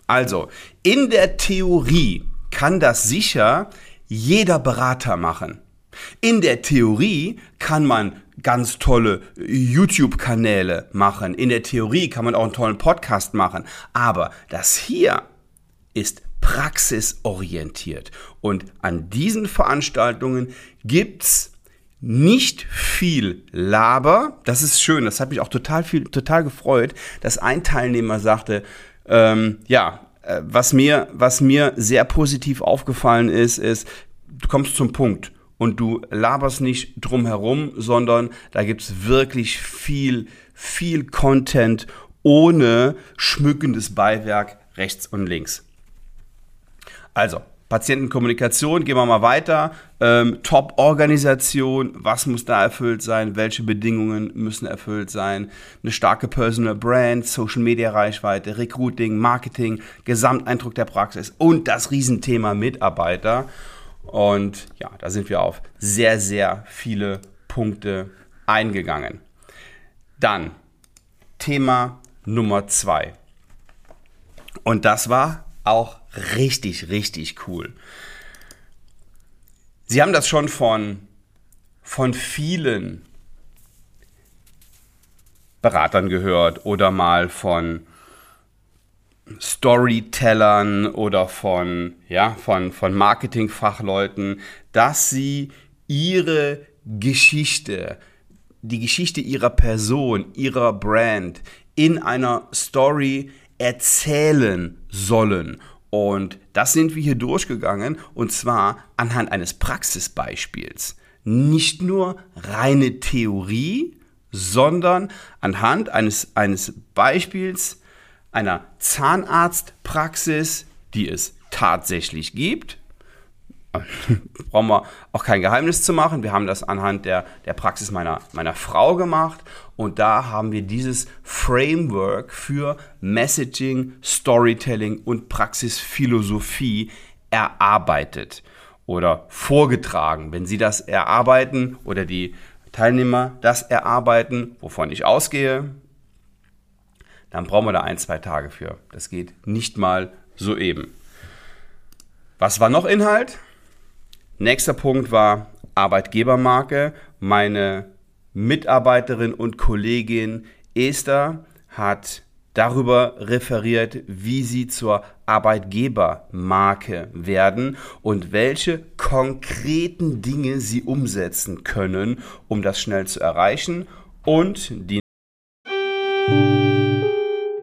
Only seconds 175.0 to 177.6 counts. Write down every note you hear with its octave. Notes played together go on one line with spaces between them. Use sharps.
G4 G5
A2 C3 D4
G#4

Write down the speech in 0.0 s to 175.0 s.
Also in der Theorie kann das sicher jeder Berater machen. In der Theorie kann man ganz tolle YouTube-Kanäle machen. In der Theorie kann man auch einen tollen Podcast machen. Aber das hier ist praxisorientiert. Und an diesen Veranstaltungen gibt's nicht viel Laber. Das ist schön. Das hat mich auch total viel, total gefreut, dass ein Teilnehmer sagte, ähm, ja, äh, was mir, was mir sehr positiv aufgefallen ist, ist, du kommst zum Punkt und du laberst nicht drum herum, sondern da gibt es wirklich viel, viel Content ohne schmückendes Beiwerk rechts und links. Also, Patientenkommunikation, gehen wir mal weiter. Ähm, Top-Organisation, was muss da erfüllt sein? Welche Bedingungen müssen erfüllt sein? Eine starke Personal Brand, Social-Media-Reichweite, Recruiting, Marketing, Gesamteindruck der Praxis und das Riesenthema Mitarbeiter. Und ja, da sind wir auf sehr, sehr viele Punkte eingegangen. Dann Thema Nummer zwei. Und das war auch richtig, richtig cool. Sie haben das schon von, von vielen Beratern gehört oder mal von Storytellern oder von, ja, von, von Marketingfachleuten, dass sie ihre Geschichte, die Geschichte ihrer Person, ihrer Brand in einer Story erzählen sollen. Und das sind wir hier durchgegangen und zwar anhand eines Praxisbeispiels. Nicht nur reine Theorie, sondern anhand eines, eines Beispiels einer Zahnarztpraxis, die es tatsächlich gibt. Brauchen wir auch kein Geheimnis zu machen. Wir haben das anhand der, der Praxis meiner, meiner Frau gemacht und da haben wir dieses Framework für Messaging, Storytelling und Praxisphilosophie erarbeitet oder vorgetragen. Wenn Sie das erarbeiten oder die Teilnehmer das erarbeiten, wovon ich ausgehe, dann brauchen wir da ein, zwei Tage für. Das geht nicht mal so eben. Was war noch Inhalt? Nächster Punkt war Arbeitgebermarke. Meine Mitarbeiterin und Kollegin Esther hat darüber referiert, wie sie zur Arbeitgebermarke werden und welche konkreten Dinge sie umsetzen können, um das schnell zu erreichen. Und die